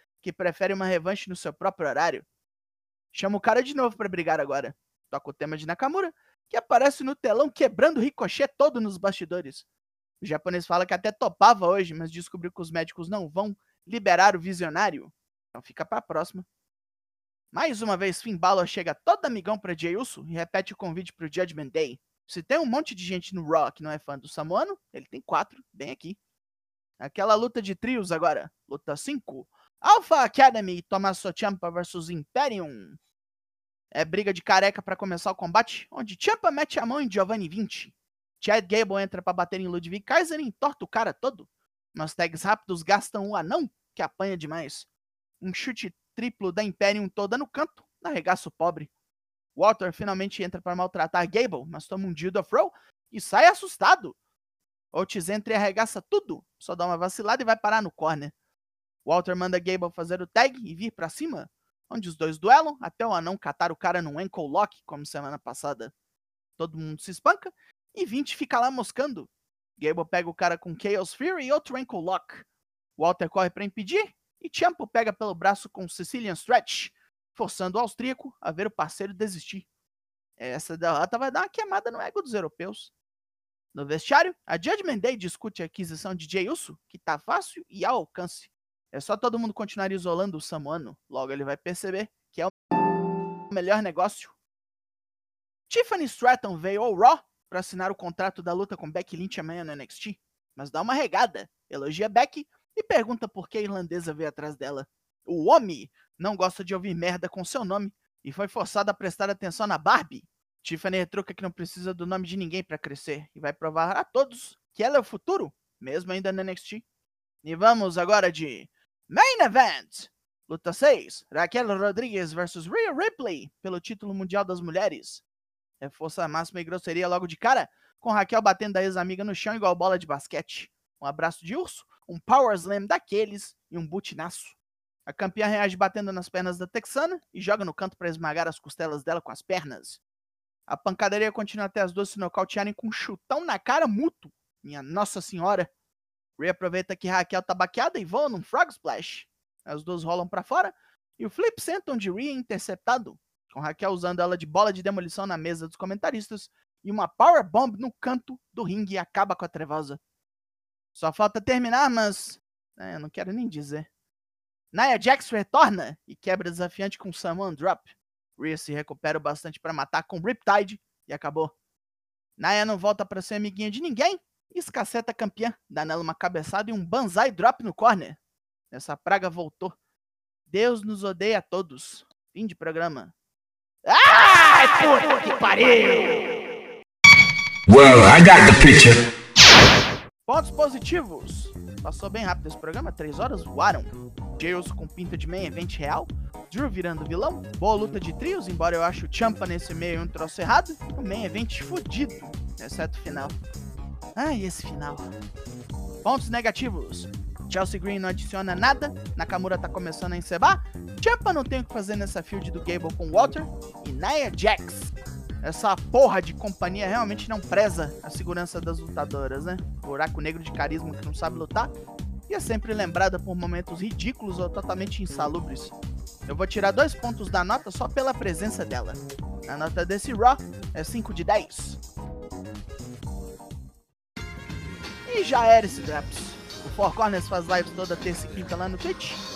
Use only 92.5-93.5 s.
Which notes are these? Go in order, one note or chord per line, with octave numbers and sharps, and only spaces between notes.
F3 G3 A5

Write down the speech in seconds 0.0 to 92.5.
que prefere uma revanche no seu próprio horário. Chama o cara de novo para brigar agora. Toca o tema de Nakamura, que aparece no telão quebrando o ricochet todo nos bastidores. O japonês fala que até topava hoje, mas descobriu que os médicos não vão liberar o visionário. Então fica para a próxima. Mais uma vez, Finn Balor chega todo amigão para Jey Uso e repete o convite para o Judgment Day. Se tem um monte de gente no Raw que não é fã do Samoano, ele tem quatro, bem aqui. Aquela luta de trios agora. Luta 5. Alpha Academy Tommaso Ciampa versus Imperium. É briga de careca para começar o combate, onde Ciampa mete a mão em Giovanni 20. Chad Gable entra para bater em Ludwig Kaiser e entorta o cara todo. Mas tags rápidos gastam o anão, que apanha demais. Um chute triplo da Imperium toda no canto, arregaça o pobre. Walter finalmente entra para maltratar Gable, mas toma um Dildo of Row e sai assustado. Otis entra e arregaça tudo, só dá uma vacilada e vai parar no corner. Walter manda Gable fazer o tag e vir para cima, onde os dois duelam até o anão catar o cara num ankle lock, como semana passada. Todo mundo se espanca e 20 fica lá moscando. Gable pega o cara com Chaos Fury e outro ankle lock. Walter corre para impedir e Ciampa pega pelo braço com Sicilian Stretch, forçando o austríaco a ver o parceiro desistir. Essa derrota vai dar uma queimada no ego dos europeus. No vestiário, a Judgment Day discute a aquisição de Jey Uso, que tá fácil e ao alcance. É só todo mundo continuar isolando o Samuano, logo ele vai perceber que é o